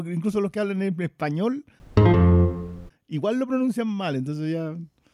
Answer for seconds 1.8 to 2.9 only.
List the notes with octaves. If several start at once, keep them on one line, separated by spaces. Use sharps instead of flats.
G#2
F3
F2